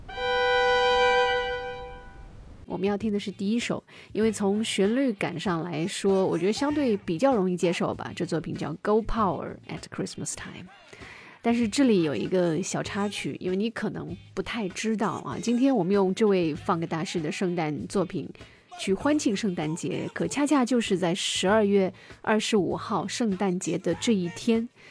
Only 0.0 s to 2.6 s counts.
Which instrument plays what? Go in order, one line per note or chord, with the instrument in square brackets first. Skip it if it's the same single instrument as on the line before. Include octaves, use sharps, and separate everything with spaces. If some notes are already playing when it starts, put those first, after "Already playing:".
[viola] B4 G5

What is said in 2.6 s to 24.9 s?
我们要听的是第一首，因为从旋律感上来说，我觉得相对比较容易接受吧。这作品叫《Go Power at Christmas Time》，但是这里有一个小插曲，因为你可能不太知道啊。今天我们用这位 funk 大师的圣诞作品。去欢庆圣诞节，可恰恰就是在十二月二十五号圣诞节的这一天，